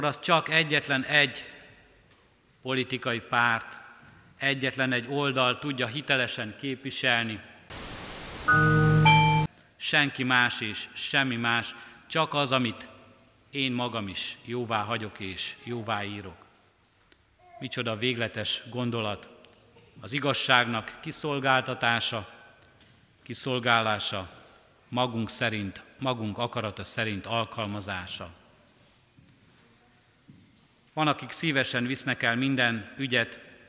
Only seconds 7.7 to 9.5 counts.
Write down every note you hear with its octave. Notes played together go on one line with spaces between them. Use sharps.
A1 D#3 D#6 F#6
A5 D7 G7